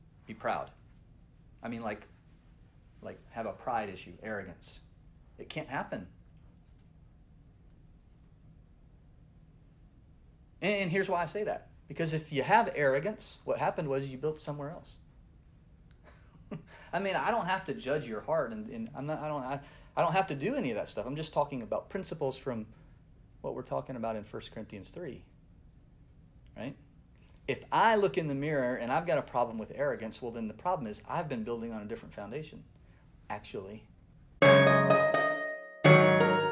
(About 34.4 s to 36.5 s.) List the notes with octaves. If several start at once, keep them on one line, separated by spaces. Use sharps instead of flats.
F#2 C#3 G#3 C#5
D#5
D#5
D#5
G#2 D#3 F#3 C#5
A#4